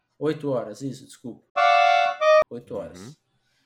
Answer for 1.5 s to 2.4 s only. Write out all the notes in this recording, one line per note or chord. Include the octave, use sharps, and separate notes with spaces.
D5 F5 F#5 C#6 D6 E6
D#5 D6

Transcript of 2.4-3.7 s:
Oito uhum. horas. Uhum.